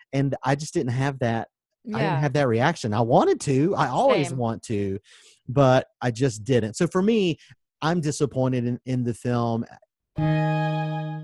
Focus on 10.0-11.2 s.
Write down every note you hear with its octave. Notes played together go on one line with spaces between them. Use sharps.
D#3 D#5 G#5